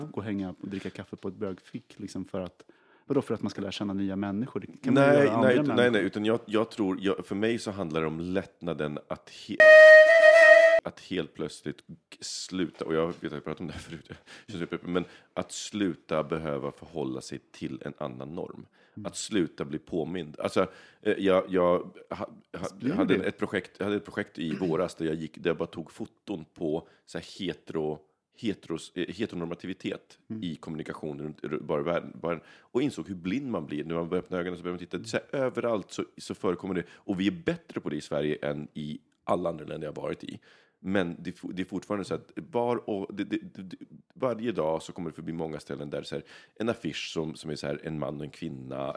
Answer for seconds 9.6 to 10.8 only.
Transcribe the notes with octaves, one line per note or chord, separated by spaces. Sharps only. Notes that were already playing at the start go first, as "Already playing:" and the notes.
Already playing: D#5
E5
D#5
E5
D#5
E5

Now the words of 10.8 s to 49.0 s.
att helt plötsligt sluta, och jag vet att jag pratat om det här förut, jag men att sluta behöva förhålla sig till en annan norm. Mm. Att sluta bli påmind. Alltså, eh, jag, jag ha, ha, hade ett projekt, jag hade ett projekt i våras där jag, gick, där jag bara tog foton på så här hetero heteros, eh, heteronormativitet Mm. i kommunikation runt, runt bara världen, bara, och insåg hur blind man blir när man börjar öppna ögonen. Så börjar man titta. Så här, överallt så, så förekommer det. Och vi är bättre på det i Sverige än i alla andra länder jag varit i. Men det, det är fortfarande så att var och, det, det, varje dag så kommer det förbi många ställen där så här, en affisch som, som är så här, en man och en kvinna.